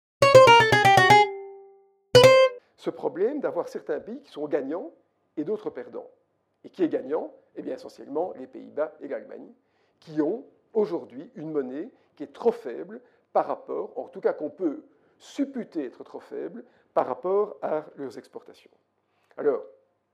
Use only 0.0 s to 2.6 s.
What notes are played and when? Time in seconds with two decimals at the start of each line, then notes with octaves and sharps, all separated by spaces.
0.22 C#5
0.35 C5
0.47 A#4
0.60 A4
0.72 G#4
0.85 G4
0.97 F#4
1.10 G#4
2.15 B4
2.23 C5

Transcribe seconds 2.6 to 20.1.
ce problème d'avoir certains pays qui sont gagnants et d'autres perdants. Et qui est gagnant Eh bien, essentiellement, les Pays-Bas et l'Allemagne, qui ont aujourd'hui une monnaie qui est trop faible par rapport, en tout cas qu'on peut supputer être trop faible par rapport à leurs exportations. Alors,